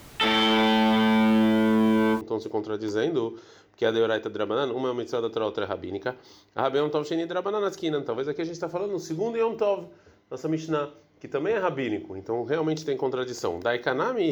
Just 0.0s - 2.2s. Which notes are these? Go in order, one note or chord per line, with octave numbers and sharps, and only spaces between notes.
A2 A4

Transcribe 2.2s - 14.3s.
estão se contradizendo, porque a Deoraita Drabanan, uma é uma mitzvah da outra é rabínica. A Rabi Yom Tov Sheni Drabanan Askinan. Talvez aqui a gente está falando no segundo Yom Tov, nossa Mishnah, que também é rabínico, então realmente tem contradição. Da Ikanami,